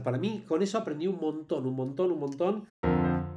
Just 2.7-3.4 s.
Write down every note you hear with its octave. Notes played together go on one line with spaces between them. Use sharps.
F2 D3 F3 A#4
C5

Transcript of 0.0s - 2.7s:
Para mí, con eso aprendí un montón, un montón, un montón.